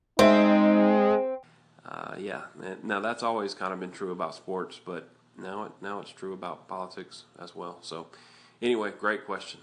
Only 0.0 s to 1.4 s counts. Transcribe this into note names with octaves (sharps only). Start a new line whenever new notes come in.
G#3 C4 D#4 C5 E5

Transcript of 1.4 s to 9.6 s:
uh, yeah. Now, that's always kind of been true about sports, but now, it, now it's true about politics as well. So, Anyway, great question.